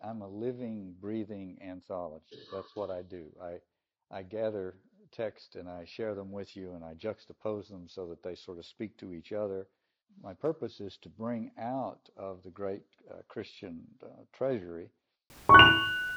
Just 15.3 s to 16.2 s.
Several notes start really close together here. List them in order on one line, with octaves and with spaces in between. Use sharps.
C#6 F#6 F7